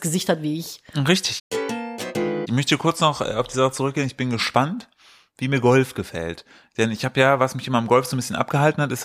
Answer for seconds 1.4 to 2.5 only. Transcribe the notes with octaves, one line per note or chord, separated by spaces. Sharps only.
C#4 G4 A4 B4
A#3 A5
D#3 F#3 B3 E4 C5
D3 D#3 G#3 F4 B4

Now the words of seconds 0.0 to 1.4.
Gesicht hat wie ich. Richtig.